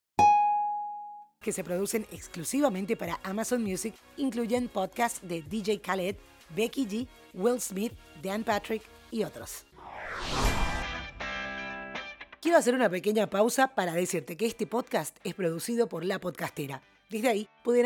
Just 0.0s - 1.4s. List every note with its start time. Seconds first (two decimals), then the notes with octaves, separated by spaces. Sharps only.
0.19 G#5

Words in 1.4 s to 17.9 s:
que se producen exclusivamente para Amazon Music incluyen podcasts de DJ Khaled, Becky G, Will Smith, Dan Patrick y otros. Quiero hacer una pequeña pausa para decirte que este podcast es producido por La Podcastera. Desde ahí pueden